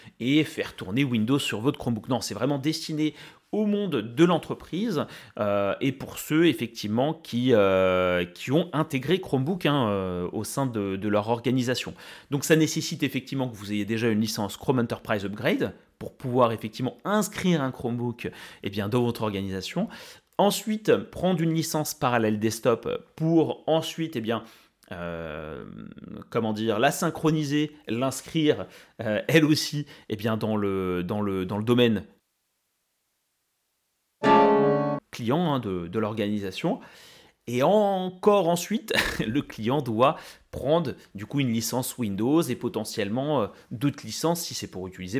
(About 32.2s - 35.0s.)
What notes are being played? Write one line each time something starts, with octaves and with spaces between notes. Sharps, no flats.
F3 G#3 A3 C#4 D5 A5
D3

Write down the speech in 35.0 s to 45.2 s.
client hein, de, l'organisation. Et encore ensuite, le client doit prendre du coup une licence Windows et potentiellement euh, d'autres licences si c'est pour utiliser